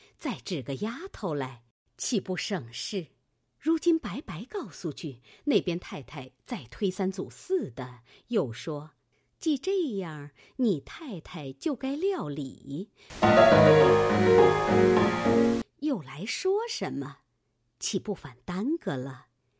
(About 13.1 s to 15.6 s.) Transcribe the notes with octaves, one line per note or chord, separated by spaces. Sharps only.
A#1 D#5 F#5
C#5 E5
G#2 D#3 B4 D#5
A#4 C#5
G#1 A#4
G#2 F#3
A#4
G#1 G#4
G#2 F#3 A#3
A#1
A#2 A#3 C#4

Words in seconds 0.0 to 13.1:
再指个丫头来，岂不省事？如今白白告诉去，那边太太再推三阻四的，又说。既这样，你太太就该料理，